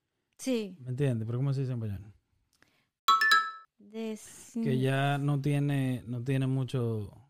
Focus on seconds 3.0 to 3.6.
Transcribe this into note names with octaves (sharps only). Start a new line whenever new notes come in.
C#6 E6
A6
E6 G#6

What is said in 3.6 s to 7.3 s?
Que ya no tiene, no tiene muchos